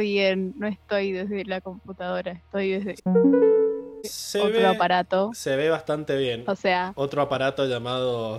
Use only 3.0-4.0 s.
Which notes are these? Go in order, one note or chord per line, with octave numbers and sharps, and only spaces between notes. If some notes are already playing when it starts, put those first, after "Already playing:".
F#3
A#4
C#4
B4
A4